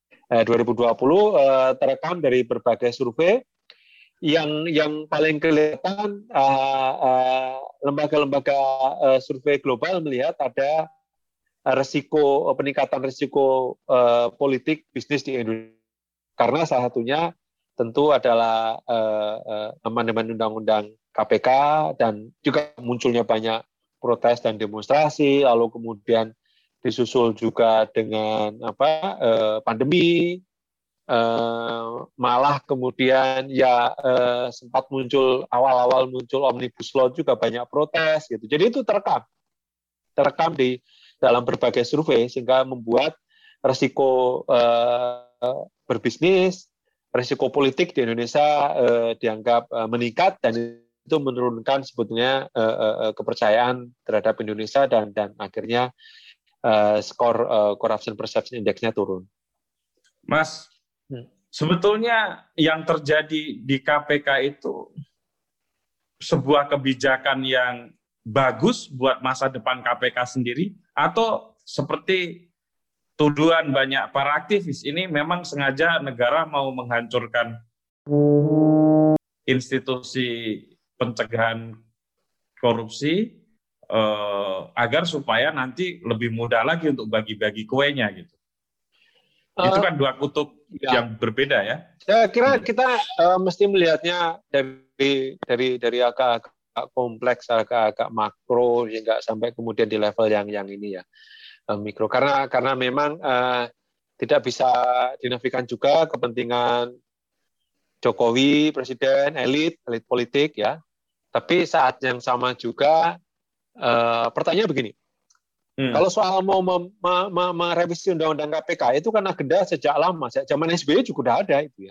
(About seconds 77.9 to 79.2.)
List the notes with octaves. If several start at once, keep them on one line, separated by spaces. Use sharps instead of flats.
D3
D#3